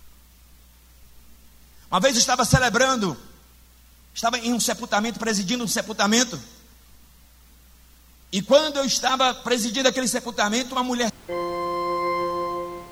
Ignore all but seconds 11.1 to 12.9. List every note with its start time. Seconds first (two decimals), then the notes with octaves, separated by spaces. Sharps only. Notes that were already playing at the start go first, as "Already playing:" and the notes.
11.29 F3 C6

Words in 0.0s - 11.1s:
Uma vez eu estava celebrando, estava em um sepultamento, presidindo um sepultamento. E quando eu estava presidindo aquele sepultamento, uma mulher